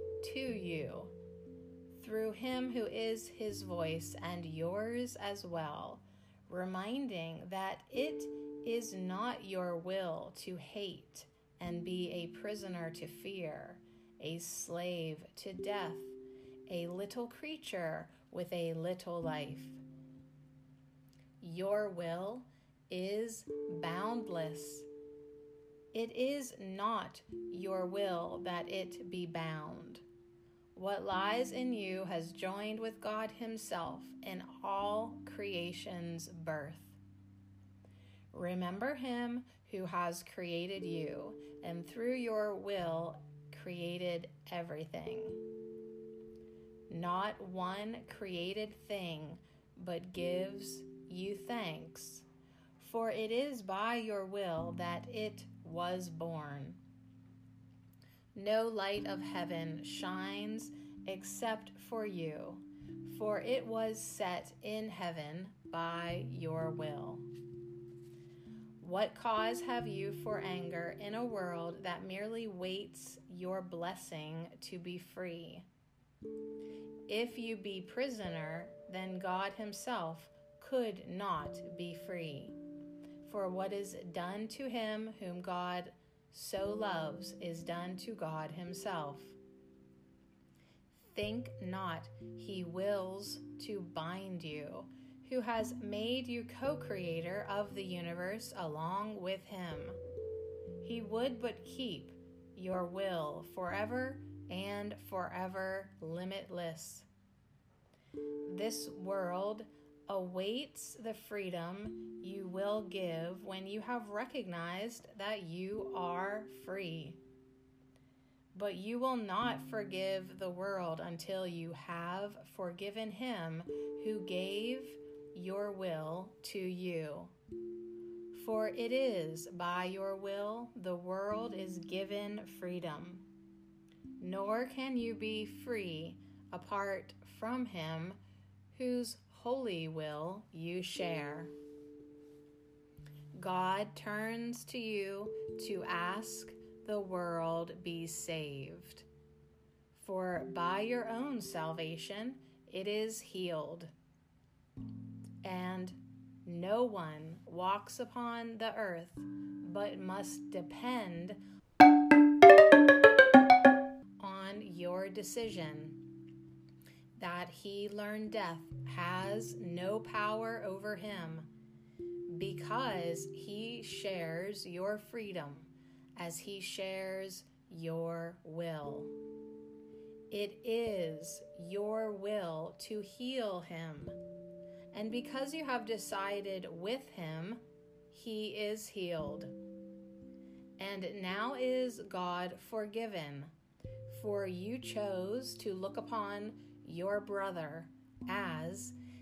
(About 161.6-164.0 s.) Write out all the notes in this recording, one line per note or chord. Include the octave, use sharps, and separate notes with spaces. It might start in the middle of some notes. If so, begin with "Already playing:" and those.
D4 F#5
D4
G4 F5
D5
D#5
D4 C#5
C#5
A4 C#5
C5
C4 C#5
F#5
C4 C#5